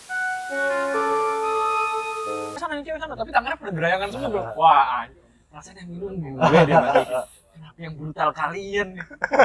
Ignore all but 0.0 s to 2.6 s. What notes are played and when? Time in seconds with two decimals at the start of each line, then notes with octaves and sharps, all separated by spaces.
0.10 F#5
0.51 C#4 F#4
0.70 F4
0.94 A4 D6
1.43 D#6
2.26 G#2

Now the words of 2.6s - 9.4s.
sana ini cewek sana tapi tangannya pada gerayangan semua bro. Wah anj- rasanya yang minum gue dia kenapa yang brutal kalian.